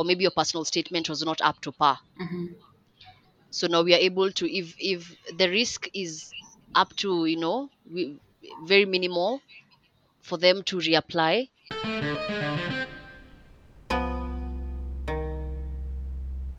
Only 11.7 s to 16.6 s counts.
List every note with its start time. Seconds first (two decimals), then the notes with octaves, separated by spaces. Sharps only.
11.71 A4
11.84 A3
12.02 D3
12.15 D#5
12.29 G#3
12.41 D3
12.57 F3
12.71 C4
13.90 C2 F3 B3
15.08 D#3